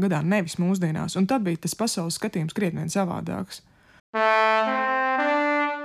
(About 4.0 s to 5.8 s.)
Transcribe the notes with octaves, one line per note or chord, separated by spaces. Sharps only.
A3
C4
D4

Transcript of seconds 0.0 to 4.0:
gadā, nevis mūsdienās, un tad bija tas pasaules skatījums krietni savādāks.